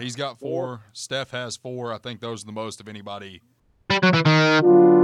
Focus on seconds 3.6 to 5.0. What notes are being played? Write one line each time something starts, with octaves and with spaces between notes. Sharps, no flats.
G3
F#3
E3
D#3
D3 F#3 B3 D4 F4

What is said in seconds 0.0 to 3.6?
He's got four. Steph has four. I think those are the most of anybody.